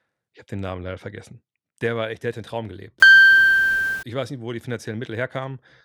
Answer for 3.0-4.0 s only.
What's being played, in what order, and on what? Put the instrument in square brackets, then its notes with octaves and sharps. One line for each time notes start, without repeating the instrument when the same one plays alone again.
[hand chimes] G6